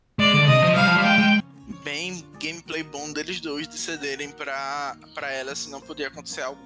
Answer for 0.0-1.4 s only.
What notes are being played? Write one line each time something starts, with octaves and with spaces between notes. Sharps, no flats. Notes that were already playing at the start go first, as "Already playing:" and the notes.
G#3 D5
D3
C3 D#5
F3
G3 F5
F3
G3
G#3 G5
G#3